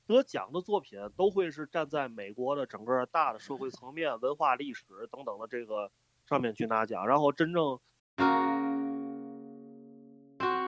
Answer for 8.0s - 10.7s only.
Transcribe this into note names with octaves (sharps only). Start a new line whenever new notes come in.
C#3 A#3 F#4 A#4
C4 F#4